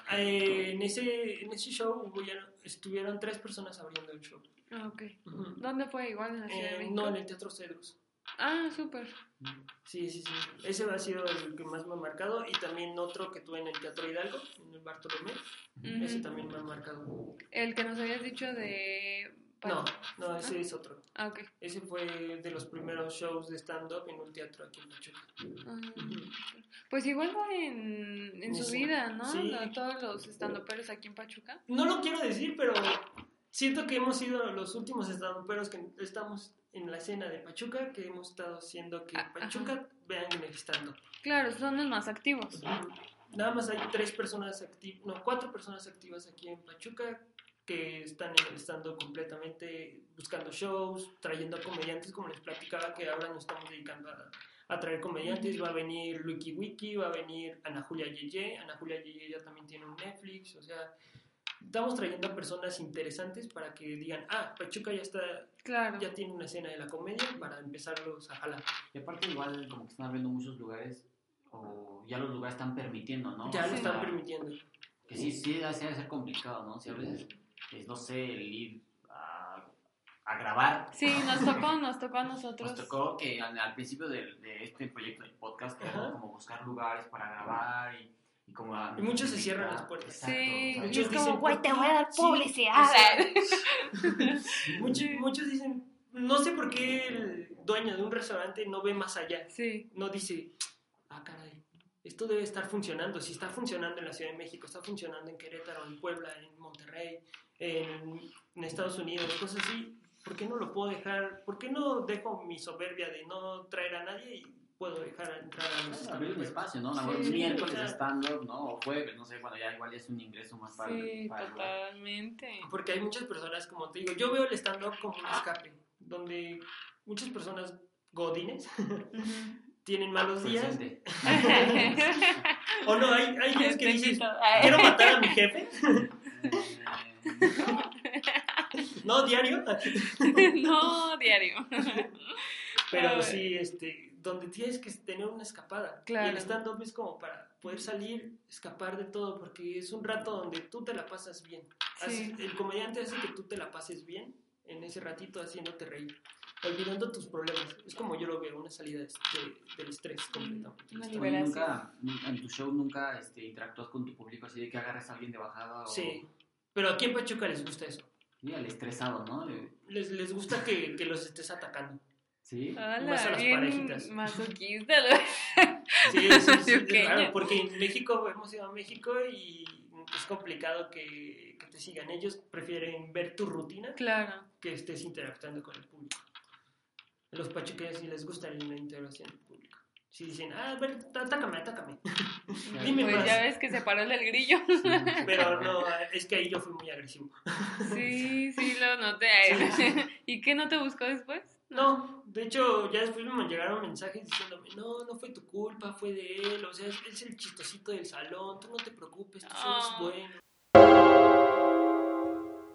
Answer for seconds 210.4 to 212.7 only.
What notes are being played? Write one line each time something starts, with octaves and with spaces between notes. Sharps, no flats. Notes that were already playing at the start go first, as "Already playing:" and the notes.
E4 G4 G#4 C5 C#5 F5